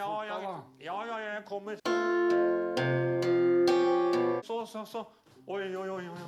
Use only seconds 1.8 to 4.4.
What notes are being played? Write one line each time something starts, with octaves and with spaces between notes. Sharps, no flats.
A3 F4
F2
C3
F3
C#4 G4
B2